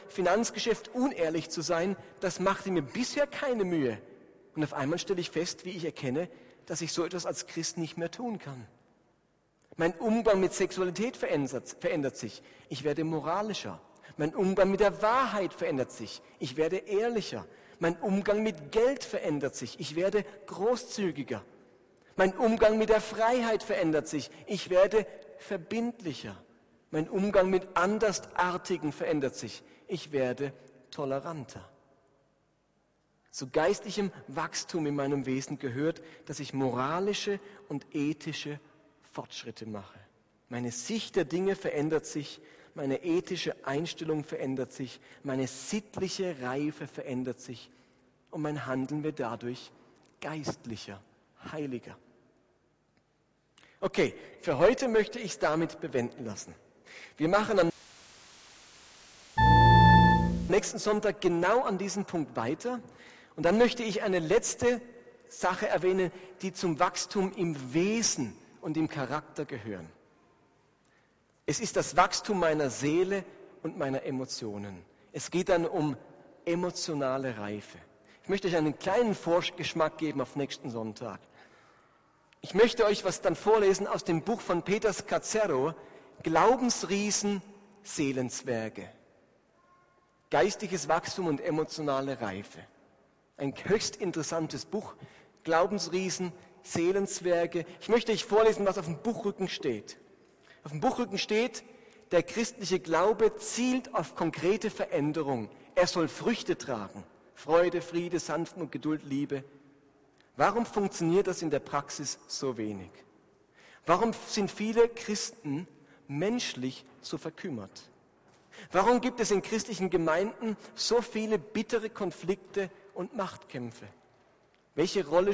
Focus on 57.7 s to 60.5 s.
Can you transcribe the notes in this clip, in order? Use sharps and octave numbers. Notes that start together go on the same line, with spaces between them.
A#1 E2 A5